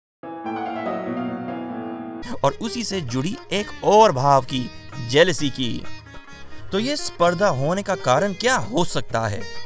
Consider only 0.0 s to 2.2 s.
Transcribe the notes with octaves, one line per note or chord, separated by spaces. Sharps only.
E3
A2 G5
F#5
A2 F5
E5
F#3 D#5
B2
F5
B2
E3 F5
A2
A2